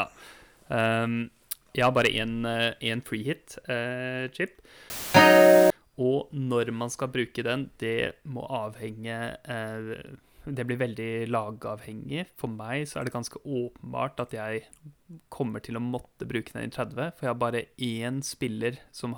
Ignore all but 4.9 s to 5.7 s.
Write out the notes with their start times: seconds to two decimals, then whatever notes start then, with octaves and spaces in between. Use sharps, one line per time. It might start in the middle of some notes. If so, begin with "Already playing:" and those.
5.14 F#3 D#4 D#5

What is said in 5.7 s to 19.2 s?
og når man skal bruke den, det må avhenge eh, Det blir veldig lagavhengig. For meg så er det ganske åpenbart at jeg kommer til å måtte bruke den i 30, for jeg har bare én spiller som